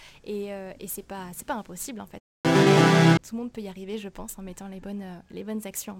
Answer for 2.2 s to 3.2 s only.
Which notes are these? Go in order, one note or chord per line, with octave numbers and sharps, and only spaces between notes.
C3 E3
D3 G3
D3 G3
C3 E3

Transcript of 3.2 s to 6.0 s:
Tout le monde peut y arriver je pense en mettant les bonnes euh, actions en